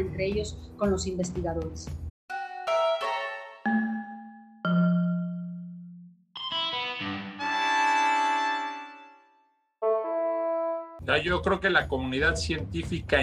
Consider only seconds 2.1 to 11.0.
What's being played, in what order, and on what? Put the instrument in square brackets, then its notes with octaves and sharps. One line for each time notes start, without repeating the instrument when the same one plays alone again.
[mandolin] F#4
A#4 E5
A4 C#5 A#5
[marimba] A3
F3
[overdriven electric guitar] C6
E4
B3
G2
[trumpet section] C#4 D4 E4 G4 A5
[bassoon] A3
E4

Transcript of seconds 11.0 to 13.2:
Yo creo que la comunidad científica